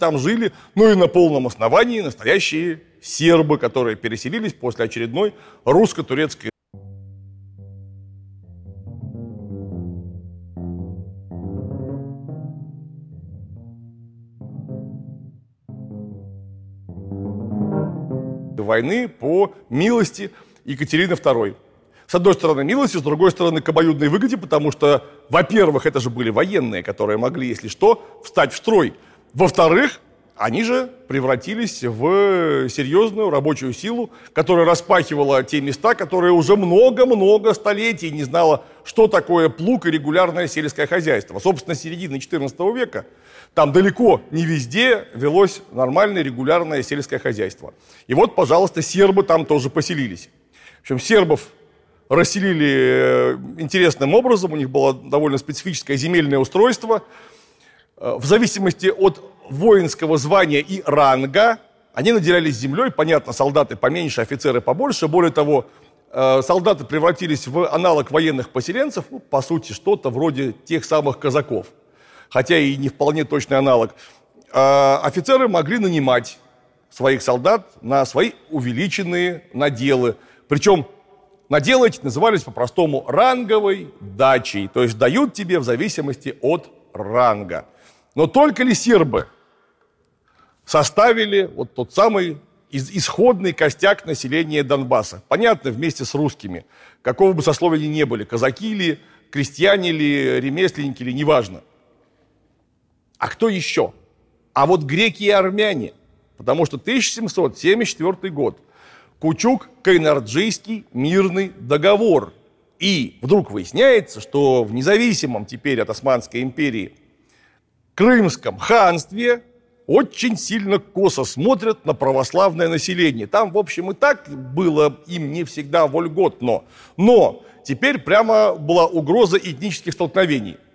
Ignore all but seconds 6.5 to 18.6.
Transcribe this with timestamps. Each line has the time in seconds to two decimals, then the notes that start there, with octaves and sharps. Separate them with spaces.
6.74 G2
7.58 G2
8.43 F2
8.66 G2
8.87 A#2 C#3
9.01 G#2 C3
9.14 A#2
9.30 G#2
9.39 G2
9.50 G2
9.61 F2
9.72 F2
10.57 F2
10.79 G2
11.31 F2
11.43 G2
11.56 G#2 C3
11.71 C#3
11.79 C3
11.88 A#2 C#3
12.28 C3 D#3
13.13 F2
13.24 G2
13.34 G#2
13.56 A#2
14.41 G#2 C3
14.50 D#3
14.55 A#2 C#3
14.69 G#2 C3
15.69 G#2 C3
15.90 G#2
16.11 G2
16.89 F2
16.97 G2
17.12 G2
17.25 G#2
17.40 A#2
17.51 G#2 C3
17.61 D#3 G3
17.72 D#3 G3
17.83 C#3 F3
17.96 C3 D#3
18.11 G#2 C3